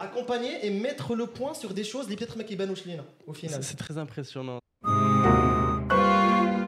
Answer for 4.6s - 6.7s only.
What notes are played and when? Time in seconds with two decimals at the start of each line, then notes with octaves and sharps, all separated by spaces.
4.85 G#2 C3 G#3 D#6
5.24 D#2 A#2 A#3 F#4
5.90 G3 A#3 F4 B4 C5 C#6 F#6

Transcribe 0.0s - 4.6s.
Accompagner et mettre le point sur des choses, peut-être au final. C'est très impressionnant.